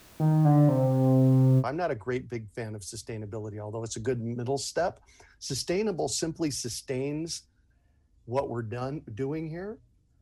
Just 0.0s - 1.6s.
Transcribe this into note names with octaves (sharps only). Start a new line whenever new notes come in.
D#3
D3
C3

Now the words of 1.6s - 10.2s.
I'm not a great big fan of sustainability, although it's a good middle step. Sustainable simply sustains what we're done doing here.